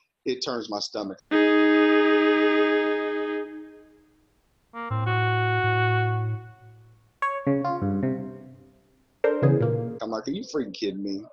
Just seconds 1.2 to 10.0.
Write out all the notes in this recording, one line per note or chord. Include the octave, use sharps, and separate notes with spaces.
D#4 G#4
A#3
A2 C4
F#4
A2
C#5
C#3
F4
G2
C3
D4 A4 A#4 C5
C#3 E3 B3 G#4
A#2 A#3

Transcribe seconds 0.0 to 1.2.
it turns my stomach.